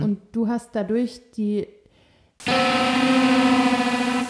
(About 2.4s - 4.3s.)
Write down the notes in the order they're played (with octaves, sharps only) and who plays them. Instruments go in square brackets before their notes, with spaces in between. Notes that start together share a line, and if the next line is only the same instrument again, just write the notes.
[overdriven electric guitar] B3 C4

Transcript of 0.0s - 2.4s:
Und du hast dadurch die